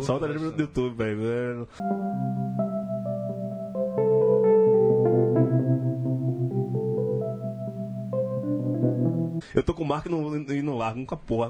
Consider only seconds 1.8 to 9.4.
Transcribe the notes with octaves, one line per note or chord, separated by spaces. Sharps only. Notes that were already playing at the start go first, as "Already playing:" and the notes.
Already playing: G3 F5
G3
C3
G3
G3 E5
B2
G3 D5
G3
G3 E5
G3 C5
C3 A4
G3 B4
G3 A4
B2
G4
B2
F4
B2
C3 E4
C3
C3
C3
B2 F4
G3 G4
B2 A4
G3 B4
B2 E5
G3
G3
B2
G3 C5
B2
D4
B2
E4
B2
E3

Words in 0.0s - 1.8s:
Só o Taja Preta no YouTube, velho.